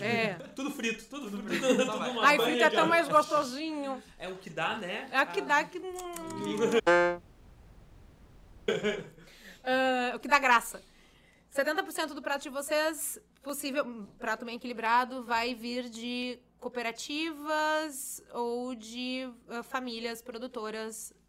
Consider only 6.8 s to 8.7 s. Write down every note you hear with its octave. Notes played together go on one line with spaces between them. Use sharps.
F3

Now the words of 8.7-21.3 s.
Ah, o que dá graça. 70% do prato de vocês, possível, prato bem equilibrado, vai vir de cooperativas ou de ah, famílias produtoras